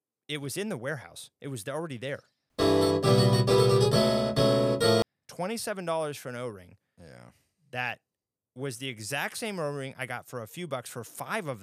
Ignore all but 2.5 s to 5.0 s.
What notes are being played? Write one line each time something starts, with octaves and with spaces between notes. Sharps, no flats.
G2 E3 A3
A4
C2 A#2 G3 B3 G4
F#4
F#4
C2 A#2 G3 B3 G4
A4
G4
G#4
C#2 B2 F#3 A3 A4
C#2 B2 F#3 A3
A2 F3 A3 A#4